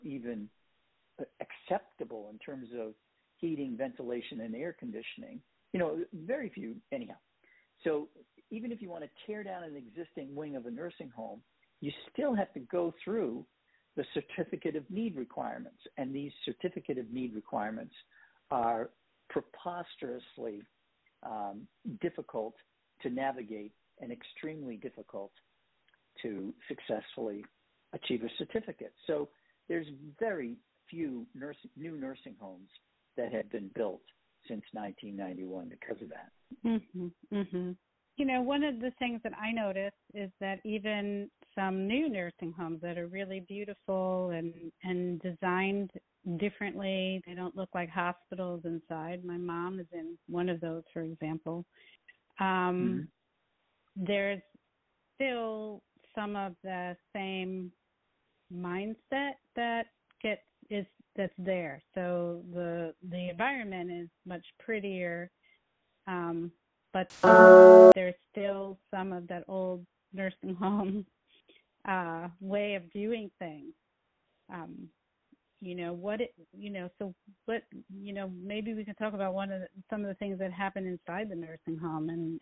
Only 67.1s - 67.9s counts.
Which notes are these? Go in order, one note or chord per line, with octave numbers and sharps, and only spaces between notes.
F#3 A3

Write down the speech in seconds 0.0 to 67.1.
even acceptable in terms of heating, ventilation, and air conditioning. You know, very few anyhow. So even if you want to tear down an existing wing of a nursing home, you still have to go through the certificate of need requirements. And these certificate of need requirements are preposterously um, difficult to navigate and extremely difficult to successfully achieve a certificate. So there's very few nursing, new nursing homes that have been built since 1991 because of that. Mhm. Mhm. You know, one of the things that I noticed is that even some new nursing homes that are really beautiful and and designed differently, they don't look like hospitals inside. My mom is in one of those, for example. Um, mm-hmm. There's still some of the same mindset that gets is that's there. So the the environment is much prettier, um, but